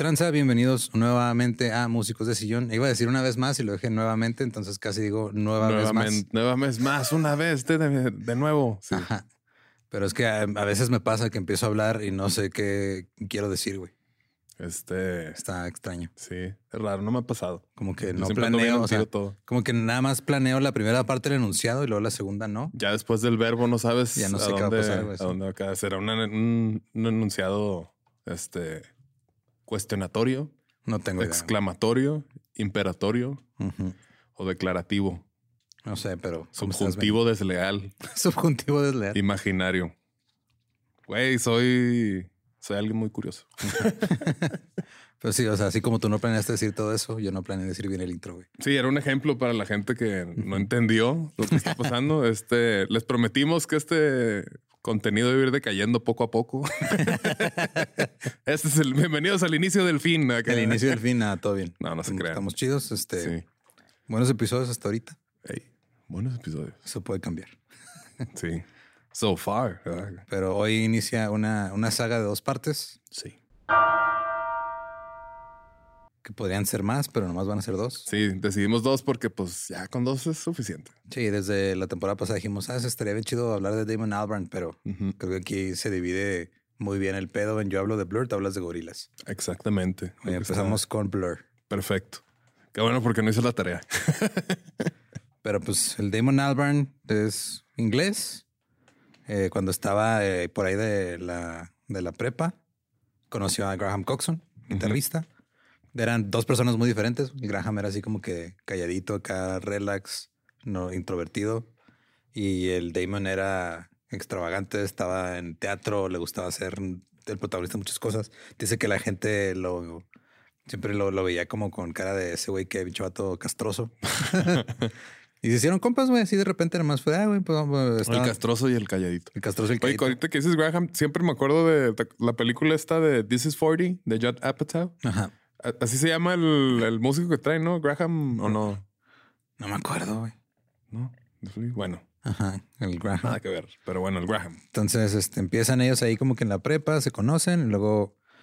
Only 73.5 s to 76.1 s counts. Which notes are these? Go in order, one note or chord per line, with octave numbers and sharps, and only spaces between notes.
E5 A#5 D6 F6 G6